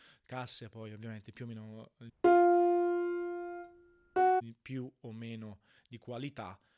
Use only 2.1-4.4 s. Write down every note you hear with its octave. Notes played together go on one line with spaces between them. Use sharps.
F4
F#4